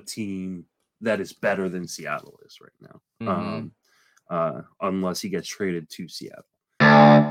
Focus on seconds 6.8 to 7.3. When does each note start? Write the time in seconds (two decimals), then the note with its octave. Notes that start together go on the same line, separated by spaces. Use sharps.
6.81 D2